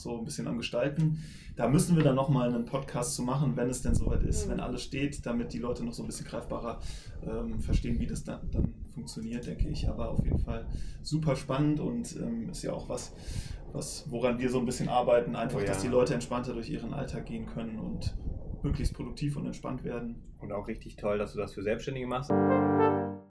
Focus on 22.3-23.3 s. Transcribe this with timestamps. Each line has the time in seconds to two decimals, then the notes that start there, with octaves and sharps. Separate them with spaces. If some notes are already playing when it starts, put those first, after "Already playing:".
Already playing: G2 D3 G3 A#3
22.47 C5
22.77 A4